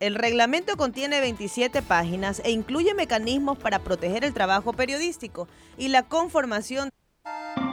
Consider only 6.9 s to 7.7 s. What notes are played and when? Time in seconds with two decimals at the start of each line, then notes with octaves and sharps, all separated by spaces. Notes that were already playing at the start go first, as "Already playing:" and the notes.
7.25 D#4 F5 A5
7.57 C4 D6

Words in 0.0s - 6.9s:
El reglamento contiene 27 páginas e incluye mecanismos para proteger el trabajo periodístico y la conformación